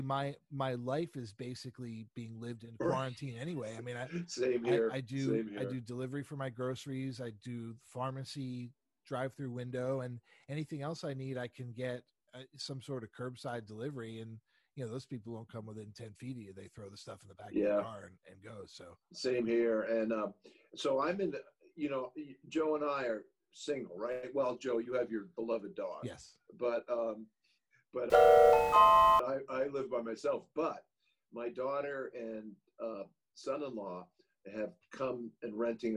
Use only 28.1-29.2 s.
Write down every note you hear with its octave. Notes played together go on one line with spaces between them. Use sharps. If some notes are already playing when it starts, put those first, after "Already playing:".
A#4 B4 D5 E5 F#5 F6
A5
E5 A5 C6 D#6